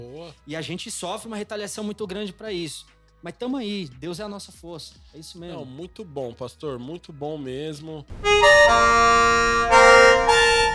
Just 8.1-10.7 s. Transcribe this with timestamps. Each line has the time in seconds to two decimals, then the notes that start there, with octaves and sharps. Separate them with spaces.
8.24 G#4
8.42 D5 A#5
8.68 A#3 F4
9.71 A#3 C4 A#4
10.28 A#4 A5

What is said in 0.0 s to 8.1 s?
boa. E a gente sofre uma retaliação muito grande para isso. Mas tamo aí. Deus é a nossa força. É isso mesmo. Não, muito bom, pastor. Muito bom mesmo.